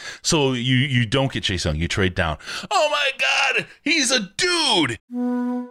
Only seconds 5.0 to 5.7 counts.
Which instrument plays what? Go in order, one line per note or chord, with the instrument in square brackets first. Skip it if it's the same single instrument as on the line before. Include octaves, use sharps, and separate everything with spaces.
[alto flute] B3